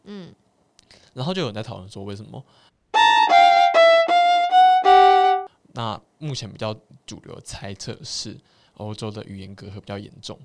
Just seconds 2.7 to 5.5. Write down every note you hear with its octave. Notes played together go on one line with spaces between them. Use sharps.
A5 A#5
F5 G5
E5
F5
F#5
G4 F#5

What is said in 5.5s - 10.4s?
那目前比较主流猜测是欧洲的语言隔阂比较严重。